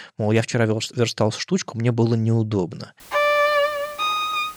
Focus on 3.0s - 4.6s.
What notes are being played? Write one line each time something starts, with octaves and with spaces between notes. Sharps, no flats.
D5
D#6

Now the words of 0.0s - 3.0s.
мол, я вчера верстал штучку, мне было неудобно.